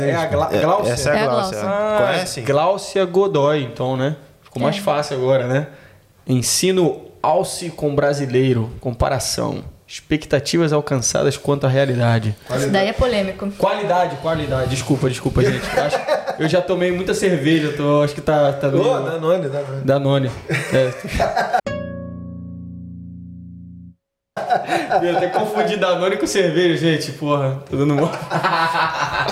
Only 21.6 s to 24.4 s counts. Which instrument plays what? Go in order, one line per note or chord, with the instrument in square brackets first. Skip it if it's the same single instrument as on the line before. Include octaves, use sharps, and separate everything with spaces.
[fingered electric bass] F2 A#2 [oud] C#5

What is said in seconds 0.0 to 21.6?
é a Gla É, Glaucia. essa é a É Glaucia. Glaucia. Ah, Conhece? Glaucia Godoy, então, né? Ficou mais É. fácil agora, né? Ensino Alce com brasileiro. Comparação. Expectativas alcançadas quanto à realidade. Isso daí é polêmico. Qualidade, qualidade. Desculpa, desculpa, gente. Acho- eu já tomei muita cerveja, tô, acho que tá, tá meio... Ô, Danone, Danone. Danone. É.